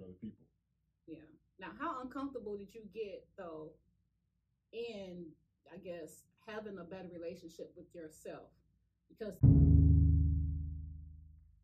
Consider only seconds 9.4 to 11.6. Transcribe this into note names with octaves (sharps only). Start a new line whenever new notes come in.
G#1 D#2 G#2 C#3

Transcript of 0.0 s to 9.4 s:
other people. Yeah. Now, how uncomfortable did you get though in, I guess, having a better relationship with yourself? Because